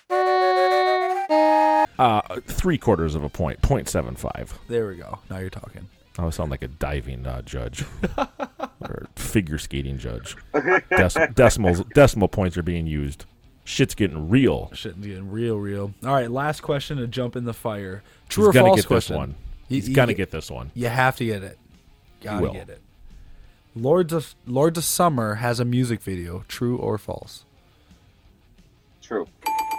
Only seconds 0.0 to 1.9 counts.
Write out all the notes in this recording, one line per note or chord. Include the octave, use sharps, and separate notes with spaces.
F#4 D5
D5
C#5
C#5
D5
D#5
F5
F#5
G5
D#4 G#5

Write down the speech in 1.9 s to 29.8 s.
Uh, three quarters of a point, point seven five. There we go. Now you're talking. I sound like a diving uh, judge or figure skating judge. Dec- decimals, decimal points are being used. Shit's getting real. Shit's getting real, real. All right, last question to jump in the fire. True He's or false get this question? one. You- He's you gonna get- get this one. You have to get it. Gotta get it. Lords of Lords of Summer has a music video. True or false? True.